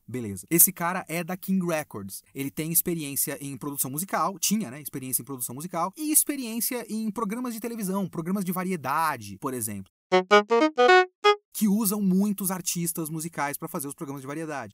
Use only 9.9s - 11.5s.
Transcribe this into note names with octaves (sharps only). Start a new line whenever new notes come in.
F#3
G#3
A#3
D#4
B3
F#4
G#4